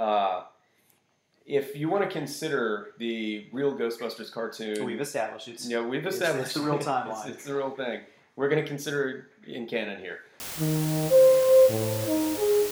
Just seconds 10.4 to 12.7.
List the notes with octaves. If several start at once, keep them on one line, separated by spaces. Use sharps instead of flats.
D#3
C5
A2
D#4
G#4